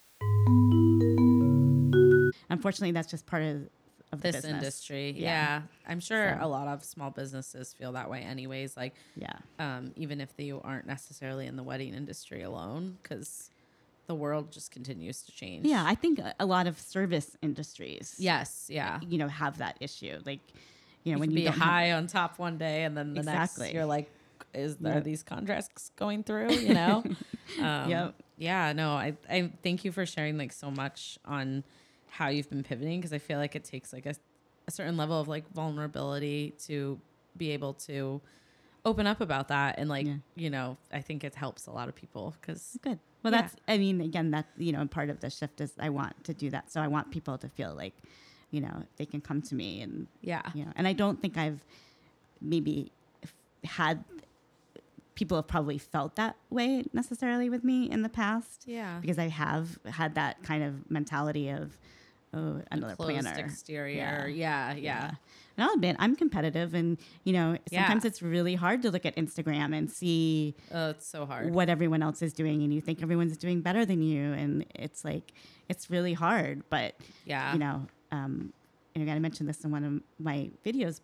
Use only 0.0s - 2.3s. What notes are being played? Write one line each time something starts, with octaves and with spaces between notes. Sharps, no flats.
G#2
B3
E4
A#4
B3
C#3
F#4
F#6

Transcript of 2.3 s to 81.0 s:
unfortunately, that's just part of of the this business. industry. Yeah. I'm sure So. a lot of small businesses feel that way anyways. Like, Yeah. um, even if they aren't necessarily in the wedding industry alone, because the world just continues to change. Yeah, I think a- lot of service industries. Yes. Yeah. You know, have that issue. Like, you know, You when you be don't have- high on top one day, and then the Exactly. next you're like, "Is there Yep. these contracts going through?" You know. um, Yep. Yeah. No. I. I thank you for sharing like so much on how you've been pivoting because I feel like it takes like a, a certain level of like vulnerability to be able to open up about that and like Yeah. you know I think it helps a lot of people because Good. Well, Yeah. that's, I mean, again, that's you know, part of the shift is I want to do that. So I want people to feel like, you know, they can come to me and, yeah you know, and I don't think I've maybe had, people have probably felt that way necessarily with me in the past. yeah Because I have had that kind of mentality of, oh, another closed planner. exterior yeah yeah, And I'll admit, I'm competitive. And, you know, Yeah. sometimes it's really hard to look at Instagram and see, oh it's so hard what everyone else is doing and you think everyone's doing better than you and it's like it's really hard but Yeah. you know um and again i mentioned this in one of my videos